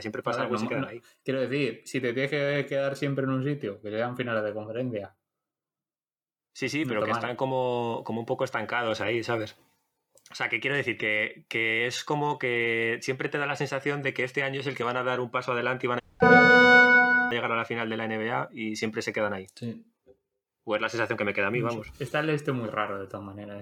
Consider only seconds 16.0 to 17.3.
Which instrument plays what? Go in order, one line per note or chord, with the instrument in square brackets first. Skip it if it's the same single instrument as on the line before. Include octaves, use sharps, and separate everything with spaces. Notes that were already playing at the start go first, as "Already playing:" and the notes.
[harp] B3 [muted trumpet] F#5